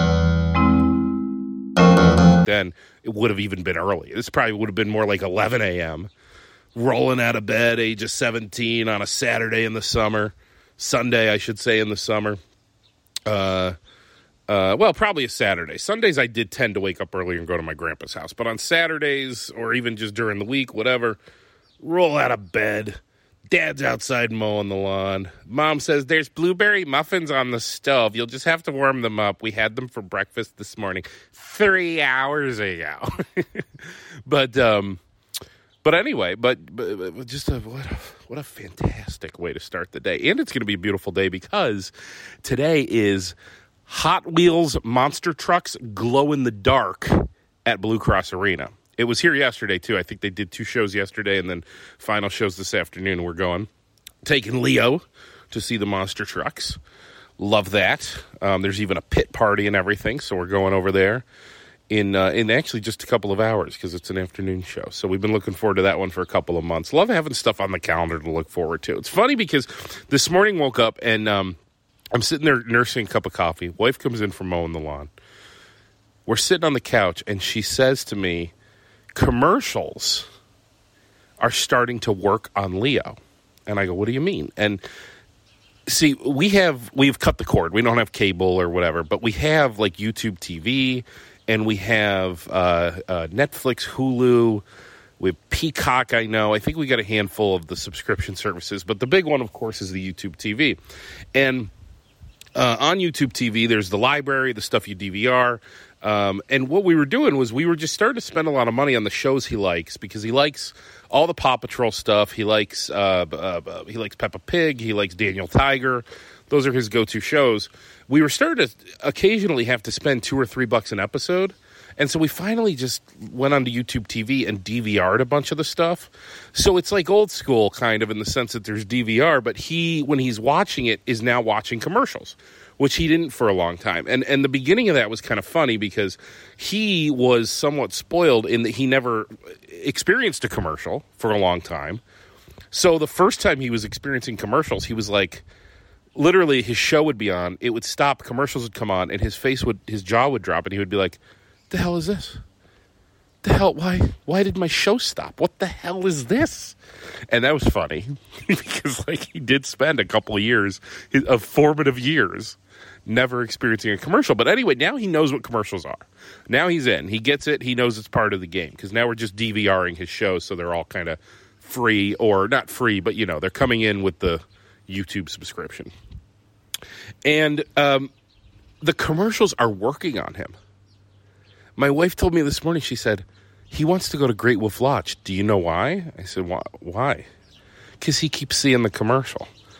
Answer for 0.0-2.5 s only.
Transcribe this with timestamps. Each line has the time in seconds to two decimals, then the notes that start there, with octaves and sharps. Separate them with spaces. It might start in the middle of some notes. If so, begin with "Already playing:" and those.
Already playing: E2 D#3 G3
0.55 G#3 C4 E4
1.77 F2 A3 C#4 F4 A#4 D#5
1.97 E2
2.18 F2